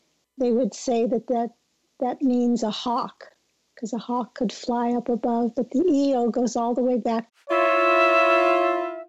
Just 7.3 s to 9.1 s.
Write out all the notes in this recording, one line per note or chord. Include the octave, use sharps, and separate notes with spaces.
E4 F4 C#5 E5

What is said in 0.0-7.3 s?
They would say that that, that means a hawk, because a hawk could fly up above, but the EO goes all the way back